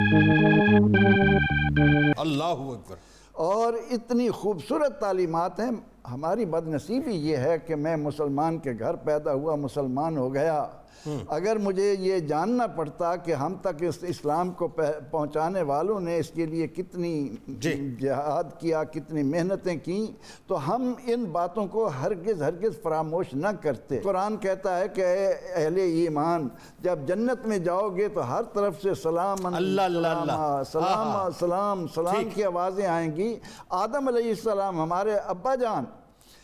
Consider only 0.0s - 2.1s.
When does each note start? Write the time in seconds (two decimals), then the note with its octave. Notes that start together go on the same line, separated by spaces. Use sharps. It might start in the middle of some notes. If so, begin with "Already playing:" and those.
Already playing: G#2 G#5
0.12 D#3
0.39 G#3
0.68 G#2
0.94 G3 G5
1.22 D2
1.50 D2
1.76 D3 G5